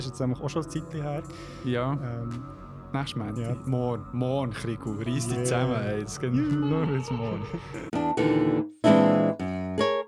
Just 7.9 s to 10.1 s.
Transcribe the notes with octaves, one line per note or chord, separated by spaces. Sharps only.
E2 D4
D#2 A#2 D3 E3
A#2 E3 G#3 C4 D4 E4
F#2
G#4 A#4 C#5